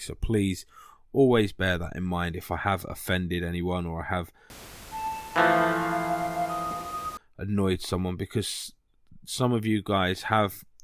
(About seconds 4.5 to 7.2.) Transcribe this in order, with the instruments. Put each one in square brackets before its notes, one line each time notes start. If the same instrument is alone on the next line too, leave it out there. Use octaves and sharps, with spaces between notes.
[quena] A5
[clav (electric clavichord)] E3 F3 A3 [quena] F5
[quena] D#6